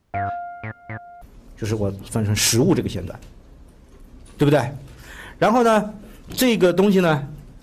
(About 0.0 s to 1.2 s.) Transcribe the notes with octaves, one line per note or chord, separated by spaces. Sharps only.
G2 F5
A2
A2